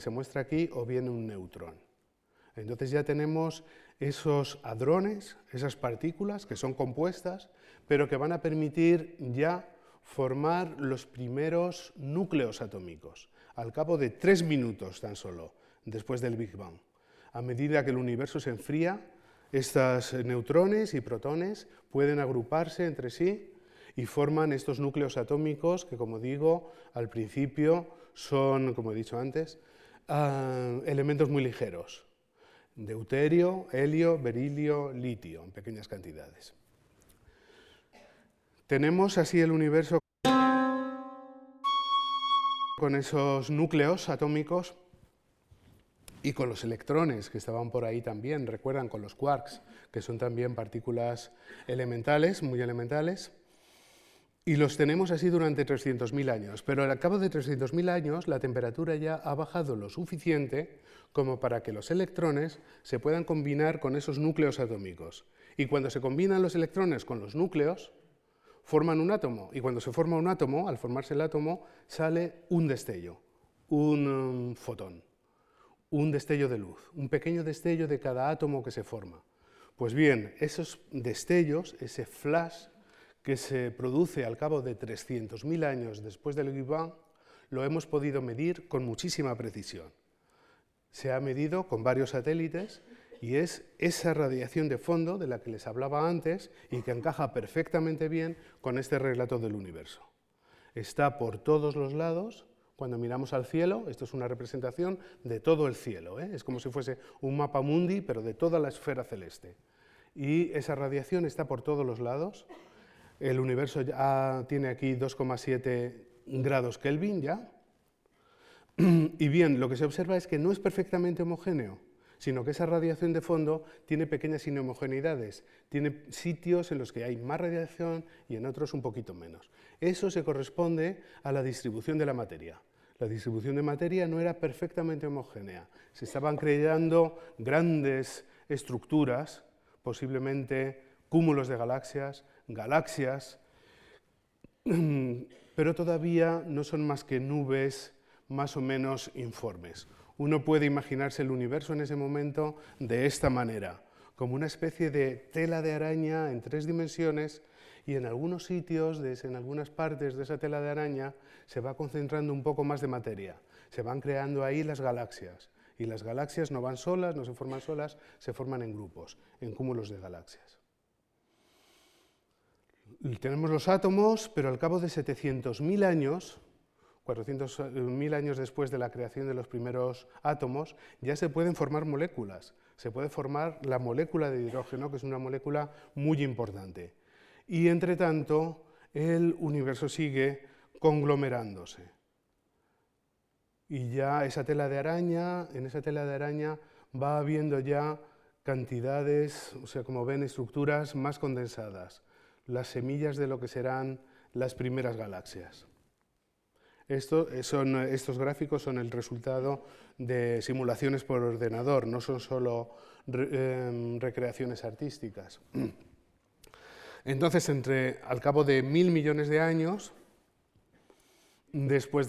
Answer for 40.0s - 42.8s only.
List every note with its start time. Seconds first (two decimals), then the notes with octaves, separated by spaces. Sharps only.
40.25 C4 C#4
41.64 C#6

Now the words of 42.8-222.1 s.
con esos núcleos atómicos y con los electrones que estaban por ahí también, recuerdan, con los quarks, que son también partículas elementales, muy elementales. Y los tenemos así durante 300.000 años, pero al cabo de 300.000 años la temperatura ya ha bajado lo suficiente como para que los electrones se puedan combinar con esos núcleos atómicos. Y cuando se combinan los electrones con los núcleos, forman un átomo. Y cuando se forma un átomo, al formarse el átomo, sale un destello, un um, fotón, un destello de luz, un pequeño destello de cada átomo que se forma. Pues bien, esos destellos, ese flash que se produce al cabo de 300.000 años después del Big Bang, lo hemos podido medir con muchísima precisión. Se ha medido con varios satélites y es esa radiación de fondo de la que les hablaba antes y que encaja perfectamente bien con este relato del universo. Está por todos los lados, cuando miramos al cielo, esto es una representación de todo el cielo, ¿eh? es como si fuese un mapa mundi, pero de toda la esfera celeste. Y esa radiación está por todos los lados, el universo ya tiene aquí 2,7 grados Kelvin ya. Y bien, lo que se observa es que no es perfectamente homogéneo, sino que esa radiación de fondo tiene pequeñas inhomogeneidades, tiene sitios en los que hay más radiación y en otros un poquito menos. Eso se corresponde a la distribución de la materia. La distribución de materia no era perfectamente homogénea, se estaban creando grandes estructuras, posiblemente cúmulos de galaxias, galaxias, pero todavía no son más que nubes más o menos informes. Uno puede imaginarse el universo en ese momento de esta manera, como una especie de tela de araña en tres dimensiones y en algunos sitios, en algunas partes de esa tela de araña, se va concentrando un poco más de materia. Se van creando ahí las galaxias. Y las galaxias no van solas, no se forman solas, se forman en grupos, en cúmulos de galaxias. Tenemos los átomos, pero al cabo de 700.000 años, 400.000 años después de la creación de los primeros átomos, ya se pueden formar moléculas. Se puede formar la molécula de hidrógeno, que es una molécula muy importante. Y entre tanto, el universo sigue conglomerándose. Y ya esa tela de araña, en esa tela de araña va habiendo ya cantidades, o sea, como ven, estructuras más condensadas, las semillas de lo que serán las primeras galaxias. Eh, son, estos gráficos son el resultado de simulaciones por ordenador, no son solo em, recreaciones artísticas. Entonces, al cabo de mil millones de años, después